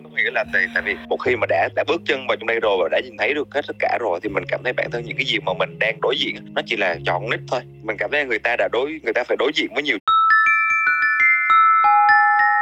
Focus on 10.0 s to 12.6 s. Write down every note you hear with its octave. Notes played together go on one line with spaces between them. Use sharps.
E6
A6
D7
D7
F#6
A6
C7
E6
G#5
A6
A#6